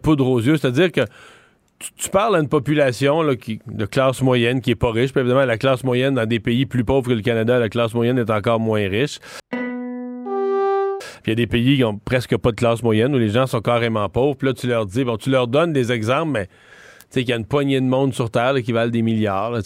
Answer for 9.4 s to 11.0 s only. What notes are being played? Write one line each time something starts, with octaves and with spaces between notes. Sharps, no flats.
B3
G4